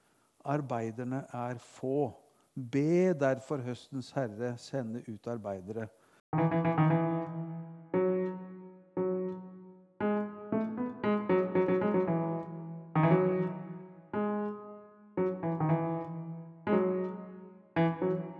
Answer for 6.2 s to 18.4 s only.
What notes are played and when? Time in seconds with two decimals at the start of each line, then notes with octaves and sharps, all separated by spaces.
6.33 D#3
6.38 E3
6.51 E3
6.65 E3
6.78 D#3
6.90 E3
7.94 F#3
8.97 F#3
10.00 G#3
10.52 A3
10.77 B3
11.04 G#3
11.29 F#3
11.55 F#3
11.68 F#3
11.81 G#3
11.94 F#3
12.07 E3
12.96 D#3
13.03 E3
13.11 F#3
14.13 G#3
15.17 F#3
15.43 E3
15.60 D#3
15.69 E3
16.67 G#3
16.72 F#3
17.76 E3
18.02 F#3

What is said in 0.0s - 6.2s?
arbeiderne er få. Be derfor høstens herre sende ut arbeidere